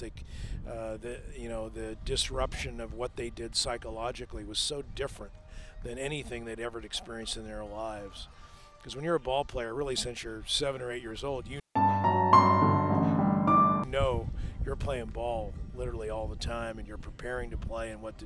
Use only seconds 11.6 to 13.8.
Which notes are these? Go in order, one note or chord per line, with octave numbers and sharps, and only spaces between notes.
G2 A5
F#3 A#5
G2 C6
D3
A1
G3
D4 D6